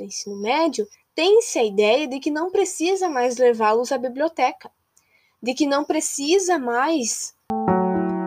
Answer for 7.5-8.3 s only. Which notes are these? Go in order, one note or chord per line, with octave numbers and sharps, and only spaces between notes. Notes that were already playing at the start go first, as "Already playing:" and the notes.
Already playing: A3 G5
F#3
E4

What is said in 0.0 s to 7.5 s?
ensino médio, tem-se a ideia de que não precisa mais levá-los à biblioteca, de que não precisa mais